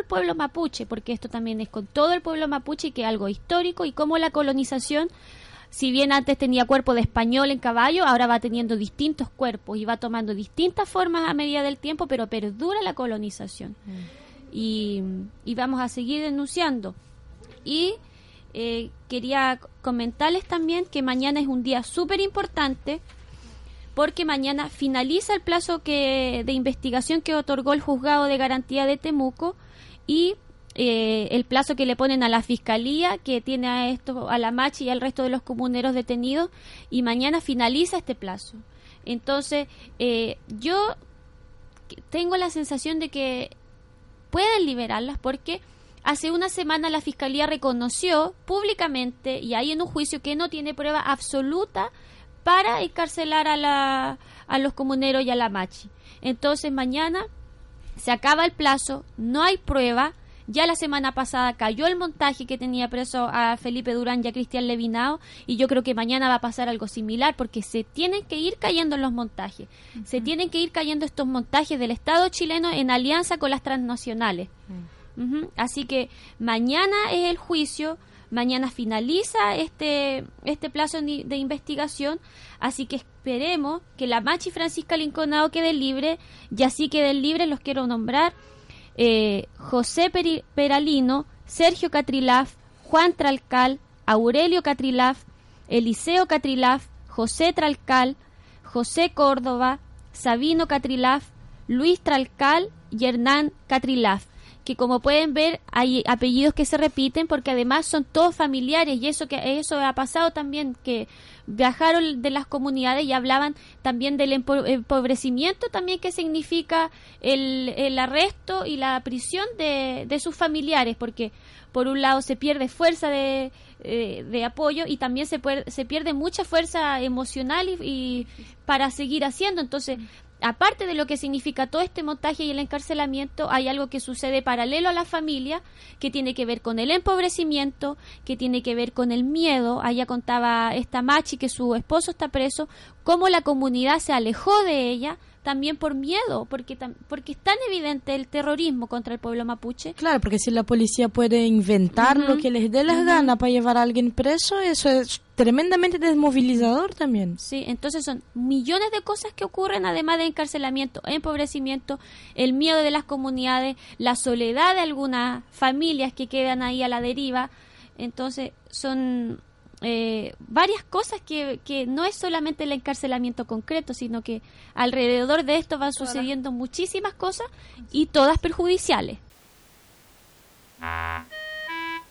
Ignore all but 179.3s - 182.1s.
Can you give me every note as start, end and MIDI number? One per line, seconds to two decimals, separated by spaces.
180.81 181.17 40
181.31 181.67 75
181.68 181.97 64